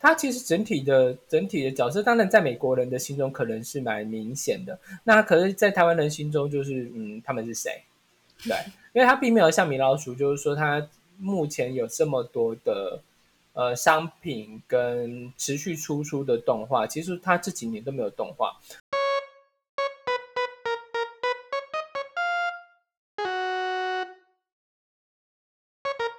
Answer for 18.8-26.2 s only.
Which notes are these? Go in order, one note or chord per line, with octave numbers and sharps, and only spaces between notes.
C#5
C#5
B4
B4
A#4
A#4
B4
C#5
D#5
C#5
F5
G#4
F#4
C#5
A#4